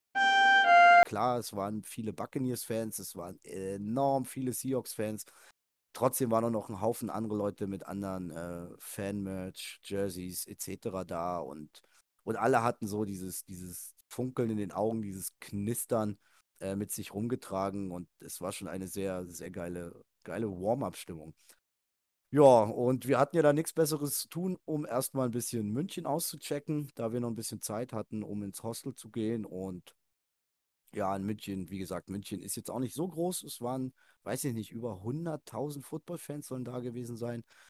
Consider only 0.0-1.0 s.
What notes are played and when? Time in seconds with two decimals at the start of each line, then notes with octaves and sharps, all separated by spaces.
0.17 G5
0.66 F5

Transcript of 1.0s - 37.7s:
Klar, es waren viele Buccaneers-Fans, es waren enorm viele Seahawks-Fans. Trotzdem waren auch noch ein Haufen andere Leute mit anderen äh, Fan-Merch, Jerseys etc. da und, und alle hatten so dieses, dieses Funkeln in den Augen, dieses Knistern äh, mit sich rumgetragen und es war schon eine sehr, sehr geile, geile Warm-up-Stimmung. Ja, und wir hatten ja da nichts Besseres zu tun, um erstmal ein bisschen München auszuchecken, da wir noch ein bisschen Zeit hatten, um ins Hostel zu gehen. Und ja, in München, wie gesagt, München ist jetzt auch nicht so groß. Es waren, weiß ich nicht, über 100.000 Footballfans sollen da gewesen sein.